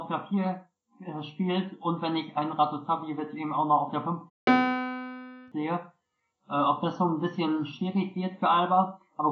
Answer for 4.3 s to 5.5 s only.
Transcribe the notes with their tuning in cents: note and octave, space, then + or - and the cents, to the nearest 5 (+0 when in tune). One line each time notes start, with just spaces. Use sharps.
B3 +45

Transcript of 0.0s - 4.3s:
auf der 4 äh, spielt und wenn ich einen Ratosavljevic eben auch noch auf der 5